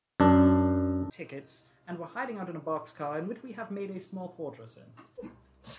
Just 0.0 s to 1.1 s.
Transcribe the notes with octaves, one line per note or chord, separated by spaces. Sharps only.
F#2 D4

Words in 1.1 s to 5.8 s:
tickets, and we're hiding out in a boxcar in which we have made a small fortress in.